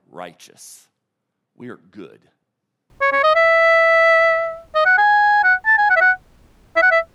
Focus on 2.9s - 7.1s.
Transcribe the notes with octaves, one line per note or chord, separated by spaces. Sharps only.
C#5
C#5
D#5
E5
D#5
F#5
G#5
F#5
A5
G#5
F#5
E5
F#5
E5
F#5
E5